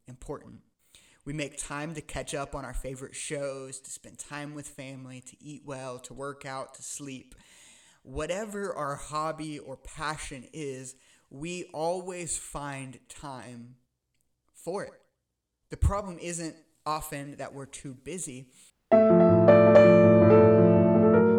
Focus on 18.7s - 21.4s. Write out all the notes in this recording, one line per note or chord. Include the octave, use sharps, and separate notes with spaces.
A3 E5
F3
E5
A2
A3 D5
A3
D5
F3
A2
A2
A4
A2
F3
A2
A3
A4
F#3 A#4